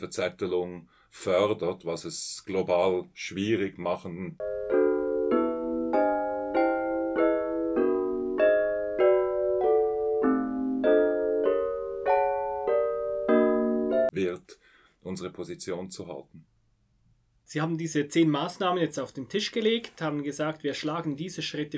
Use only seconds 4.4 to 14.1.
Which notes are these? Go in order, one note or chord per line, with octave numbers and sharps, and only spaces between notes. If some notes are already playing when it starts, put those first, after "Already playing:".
Already playing: G#4 C5 D#5
D4 F#4 A4 C5
B3 E4 G4 B4
D4 G4 C5 D#5 G#5
E4 G4 C5 D#5 G5
E4 G#4 B4 D#5
B3 D4 F#4 A#4
D#4 G#4 C5 D#5
F#4 B4 D5 G5
F4 A4 D5 F#5
A3 C4 D#4 G4
D4 F4 A4 C5 D#5
G4 A#4 C#5
G#4 C#5 F#5 A5
G4 A#4 D5
A#3 D4 F#4 A#4 D#5
G4 C5 E5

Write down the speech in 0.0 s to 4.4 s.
Verzettelung fördert, was es global schwierig machen